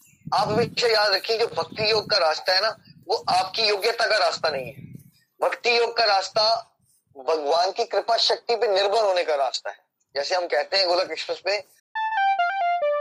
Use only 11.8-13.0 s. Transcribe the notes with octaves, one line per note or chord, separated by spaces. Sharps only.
A5
A5
G5
F5
G5
F5
D5